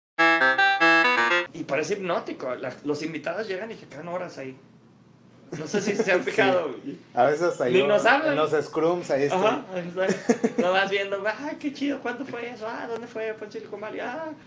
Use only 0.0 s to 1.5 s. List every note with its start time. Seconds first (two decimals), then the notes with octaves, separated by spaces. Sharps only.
0.19 E3
0.41 C3
0.58 G4
0.80 E3
1.04 B3
1.17 A#2
1.30 F3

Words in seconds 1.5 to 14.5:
Y parece hipnótico. La- los invitados llegan y se quedan horas ahí. No sé si se han fijado. A veces hasta Ni nos hablan. en los scrums ahí ahí está. No vas viendo, ah, qué chido, ¿cuánto fue eso? Ah, ¿dónde fue? En Silicon Valley. Ah,